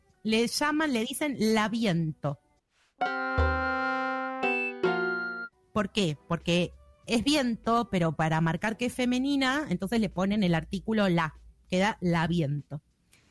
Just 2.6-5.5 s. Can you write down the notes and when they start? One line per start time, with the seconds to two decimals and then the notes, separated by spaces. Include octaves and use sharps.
3.01 C4 G4 F#5 F6
3.38 D#2 B4 C5
4.43 B3 G4 E7
4.83 F3 A#3 F4 F#4 F6